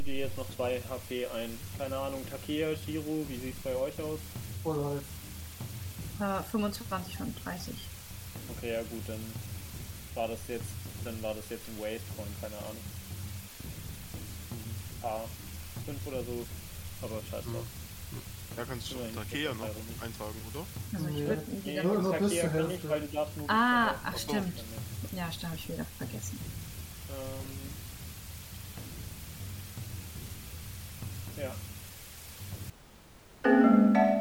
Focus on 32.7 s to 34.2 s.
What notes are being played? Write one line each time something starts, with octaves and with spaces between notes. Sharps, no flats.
A#3 C4 C#4 G#4 B4 C5
G#3 A#3
D5 E5 F#5 A5